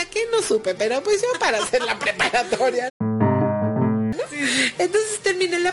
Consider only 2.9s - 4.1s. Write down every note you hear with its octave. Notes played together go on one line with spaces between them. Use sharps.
A2
G#2 C3
G#2
A2
C3
A2